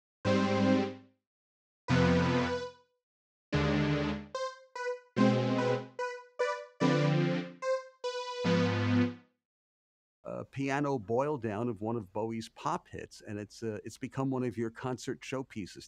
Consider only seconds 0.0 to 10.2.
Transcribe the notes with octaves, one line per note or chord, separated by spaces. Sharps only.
G#2 G3 C4 C5
F2 C3 F3 B3 B4
D#2 D3 G#3 D4
C5
B4
B2 G#3 C4 C5
B4
B4
B4 D5
D3 F3 C4 B4 D5
C5
B4
G#2 F3 B3